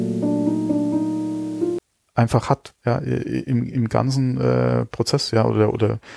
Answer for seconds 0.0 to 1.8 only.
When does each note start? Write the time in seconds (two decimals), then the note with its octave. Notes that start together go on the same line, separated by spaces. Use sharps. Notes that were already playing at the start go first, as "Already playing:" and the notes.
Already playing: A#2 F#3 A3
0.22 D4
0.46 D#4
0.69 D4
0.92 D#4
1.61 F4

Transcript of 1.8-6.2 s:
einfach hat, ja, im, im ganzen äh, Prozess, ja, oder, oder